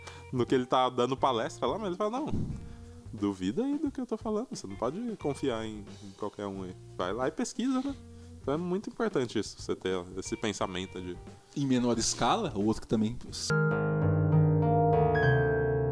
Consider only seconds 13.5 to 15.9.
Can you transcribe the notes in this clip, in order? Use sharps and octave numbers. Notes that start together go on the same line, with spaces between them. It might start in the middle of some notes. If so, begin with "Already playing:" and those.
Already playing: D#3 G#3 F6
G#1
G2
D#3
A#3
D2
G#6
C3 G6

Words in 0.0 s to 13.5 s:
no que ele tá dando palestra lá, mas ele fala, não. Duvida aí do que eu tô falando. Você não pode confiar em, em qualquer um aí. Vai lá e pesquisa, né? Então é muito importante isso, você ter esse pensamento de. Em menor escala, o outro que também